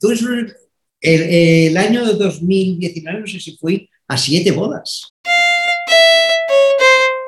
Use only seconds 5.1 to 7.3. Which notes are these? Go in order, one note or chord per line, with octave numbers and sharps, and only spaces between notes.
F5
E5
C#5
C5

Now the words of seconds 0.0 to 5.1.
Tú eres el, año de 2019, no sé si fui a siete bodas.